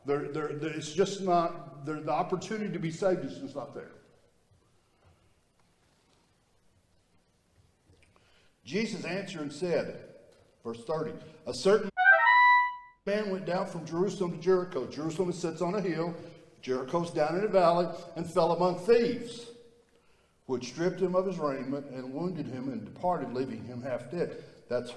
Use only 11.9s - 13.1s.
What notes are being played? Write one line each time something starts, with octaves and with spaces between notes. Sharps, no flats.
F#5
G5
E5
A#5
B5